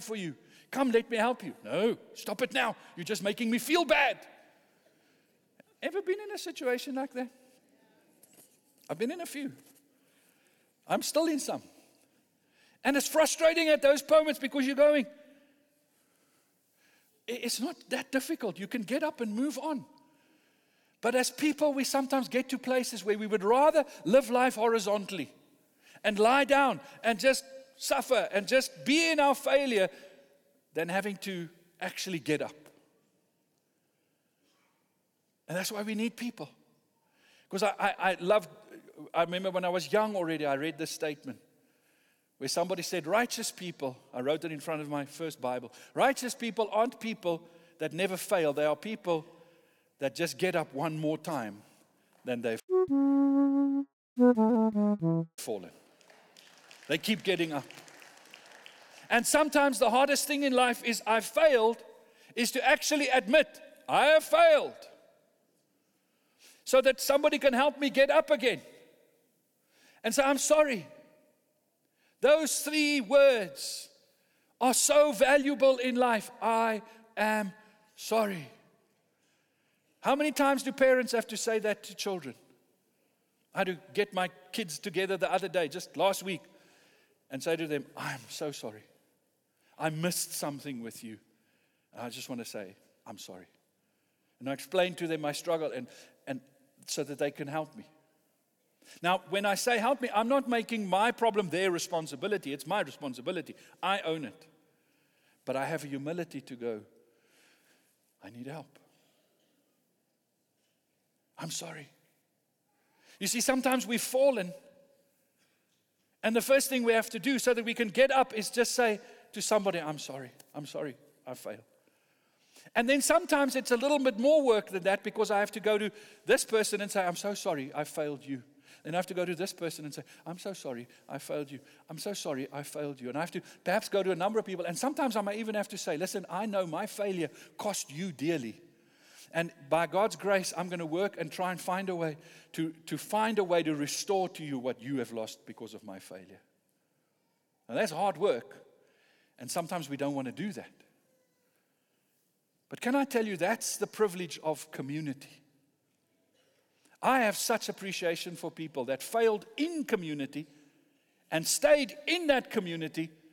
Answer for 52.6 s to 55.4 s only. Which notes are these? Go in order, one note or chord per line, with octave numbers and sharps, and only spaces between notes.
F#4
C#4
B3
A3
B3
A3
G#3
E3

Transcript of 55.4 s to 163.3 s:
fallen. They keep getting up. And sometimes the hardest thing in life is I've failed, is to actually admit I have failed. So that somebody can help me get up again. And say, I'm sorry. Those three words are so valuable in life. I am sorry. How many times do parents have to say that to children? I had to get my kids together the other day, just last week, and say to them, I'm so sorry. I missed something with you. And I just want to say, I'm sorry. And I explain to them my struggle and, and so that they can help me. Now, when I say help me, I'm not making my problem their responsibility. It's my responsibility. I own it. But I have a humility to go, I need help. I'm sorry. You see, sometimes we've fallen. And the first thing we have to do so that we can get up is just say, to somebody, I'm sorry, I'm sorry, I failed. And then sometimes it's a little bit more work than that because I have to go to this person and say, I'm so sorry, I failed you. Then I have to go to this person and say, I'm so sorry, I failed you. I'm so sorry, I failed you. And I have to perhaps go to a number of people. And sometimes I might even have to say, listen, I know my failure cost you dearly. And by God's grace, I'm going to work and try and find a way to, to find a way to restore to you what you have lost because of my failure. Now that's hard work. And sometimes we don't want to do that. But can I tell you, that's the privilege of community. I have such appreciation for people that failed in community and stayed in that community